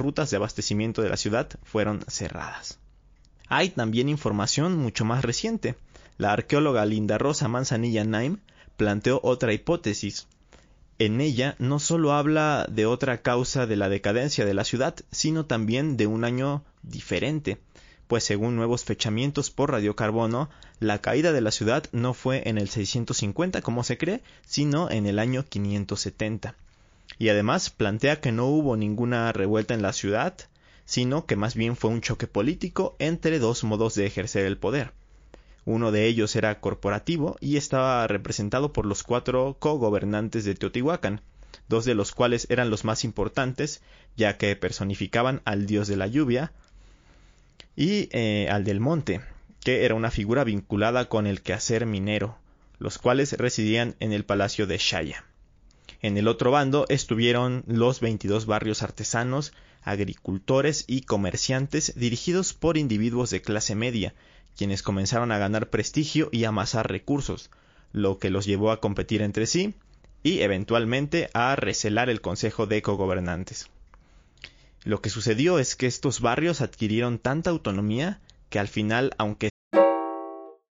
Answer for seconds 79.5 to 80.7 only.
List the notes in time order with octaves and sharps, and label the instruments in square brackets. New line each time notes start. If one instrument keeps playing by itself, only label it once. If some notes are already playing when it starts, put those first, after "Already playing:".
[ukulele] E4 G4 A#4 C#5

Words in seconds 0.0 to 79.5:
rutas de abastecimiento de la ciudad fueron cerradas. Hay también información mucho más reciente. La arqueóloga Linda Rosa Manzanilla Naim planteó otra hipótesis. En ella no solo habla de otra causa de la decadencia de la ciudad, sino también de un año diferente, pues según nuevos fechamientos por radiocarbono, la caída de la ciudad no fue en el 650 como se cree, sino en el año 570. Y además plantea que no hubo ninguna revuelta en la ciudad, sino que más bien fue un choque político entre dos modos de ejercer el poder. Uno de ellos era corporativo y estaba representado por los cuatro cogobernantes de Teotihuacán, dos de los cuales eran los más importantes, ya que personificaban al dios de la lluvia y eh, al del monte, que era una figura vinculada con el quehacer minero, los cuales residían en el palacio de Shaya. En el otro bando estuvieron los 22 barrios artesanos, agricultores y comerciantes dirigidos por individuos de clase media, quienes comenzaron a ganar prestigio y amasar recursos, lo que los llevó a competir entre sí y eventualmente a recelar el Consejo de Cogobernantes. Lo que sucedió es que estos barrios adquirieron tanta autonomía que al final, aunque